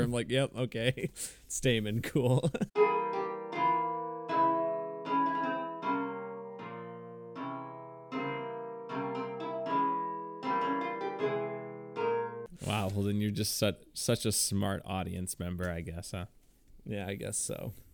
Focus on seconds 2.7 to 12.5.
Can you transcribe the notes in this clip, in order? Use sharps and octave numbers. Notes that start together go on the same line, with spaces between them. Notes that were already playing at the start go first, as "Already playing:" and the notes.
E3 G3 A#3 G#4
G4
E3 A#3 F4
C#3 E3 G#3 E4
E3 G#3 C#4
E4
C#4
C4
C3 G3 A#3 C#4
A#2 F3 A#3
C3 E3 G#3 C#4
C#3 E3 G3 A#3 C4
C3 G3 A#3 C#4
C4
E4
E3 G#3 C#4
E3 G3 A#3 C4
C#4
F4
G4
C3 E3 G#3 G#4
A#2 G#3 A#4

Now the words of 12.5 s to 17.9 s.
Wow, Holden, you're just such such a smart audience member, I guess, huh? yeah, I guess so.